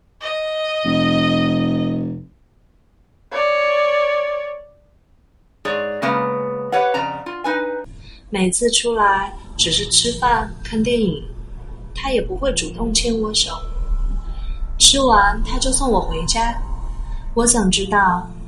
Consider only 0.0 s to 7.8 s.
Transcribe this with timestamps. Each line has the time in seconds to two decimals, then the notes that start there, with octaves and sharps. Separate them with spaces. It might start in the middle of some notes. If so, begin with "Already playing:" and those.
0.21 D#5
0.85 F1
3.32 C#5 D5
5.65 G#2 G#4 C#5 D5
6.02 C#3 G#3 A#3 B3
6.72 G4 B4 C#5 F#5
6.94 F2 C#3 D5 A#5
7.26 F4
7.44 D#4 B4 G#5